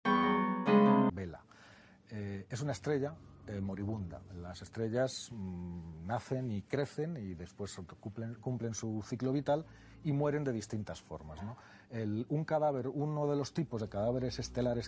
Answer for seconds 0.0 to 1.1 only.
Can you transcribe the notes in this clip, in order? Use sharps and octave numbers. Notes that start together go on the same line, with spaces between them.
E2 G3 B3 G5 C#6
F#3
C#3 G3 G#3 D4 D#5 B5
C3